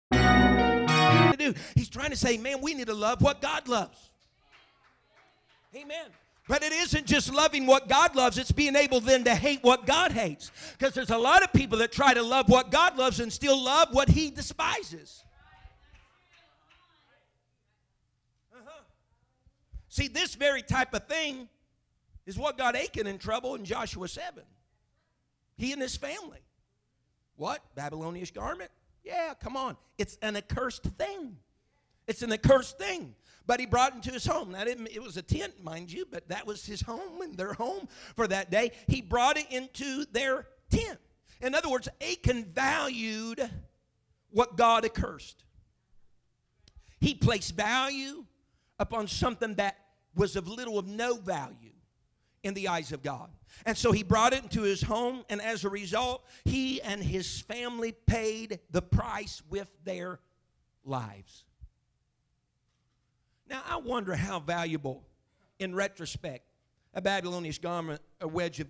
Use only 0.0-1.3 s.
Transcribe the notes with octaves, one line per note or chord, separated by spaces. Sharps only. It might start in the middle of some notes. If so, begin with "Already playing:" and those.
C2 B2 B3 F#5 A#6
A#4
D#3 F#5 C#6 D#6 A#6 D#7
A#2 D#3 E4 F#5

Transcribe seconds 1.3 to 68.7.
to do, he's trying to say, man, we need to love what God loves. Amen. But it isn't just loving what God loves, it's being able then to hate what God hates. Because there's a lot of people that try to love what God loves and still love what He despises. Uh-huh. See, this very type of thing is what got Achan in trouble in Joshua 7. He and his family. What? Babylonish garment? Yeah, come on. It's an accursed thing. It's an accursed thing. But he brought it into his home. Now, it was a tent, mind you, but that was his home and their home for that day. He brought it into their tent. In other words, Achan valued what God accursed. He placed value upon something that was of little of no value in the eyes of God. And so he brought it into his home, and as a result, he and his family paid the price with their lives. Now, I wonder how valuable, in retrospect, a Babylonian garment, a wedge of